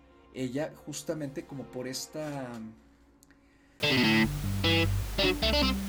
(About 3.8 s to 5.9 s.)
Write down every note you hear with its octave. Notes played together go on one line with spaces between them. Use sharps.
D3
C3
B2
A2 D3
G1
G2
G2 E3
G1
G1
G3
F#3 D4
C2 A3
D4
G3 C4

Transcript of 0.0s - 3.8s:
ella, justamente como por esta...